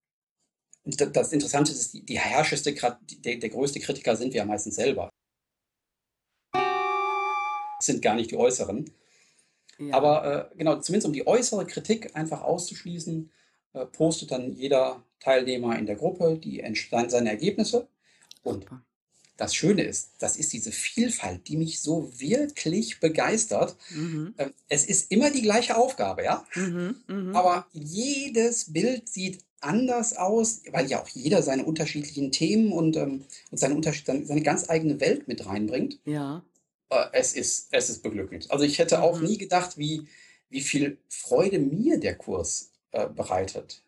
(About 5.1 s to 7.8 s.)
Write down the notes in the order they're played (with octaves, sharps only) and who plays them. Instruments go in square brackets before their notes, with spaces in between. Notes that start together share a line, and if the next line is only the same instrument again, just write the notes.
[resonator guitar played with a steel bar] F#4 G4 [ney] G#5 [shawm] D6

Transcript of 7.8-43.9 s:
sind gar nicht die Äußeren. Ja. Aber äh, genau, zumindest um die äußere Kritik einfach auszuschließen, postet dann jeder Teilnehmer in der Gruppe die seine Ergebnisse. Und Super. das Schöne ist, das ist diese Vielfalt, die mich so wirklich begeistert. Mhm. Äh, es ist immer die gleiche Aufgabe, ja. Mhm, mh. Aber jedes Bild sieht anders aus, weil ja auch jeder seine unterschiedlichen Themen und, ähm, und seine, seine ganz eigene Welt mit reinbringt. Ja. Äh, es ist, es ist beglückend. Also ich hätte auch mhm. nie gedacht, wie, wie viel Freude mir der Kurs äh, bereitet.